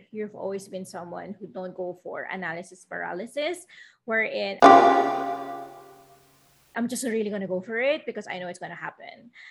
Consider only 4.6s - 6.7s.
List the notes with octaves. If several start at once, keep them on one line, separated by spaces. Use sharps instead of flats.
C#3 F4 G4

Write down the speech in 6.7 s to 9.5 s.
I'm just really gonna go for it because I know it's gonna happen.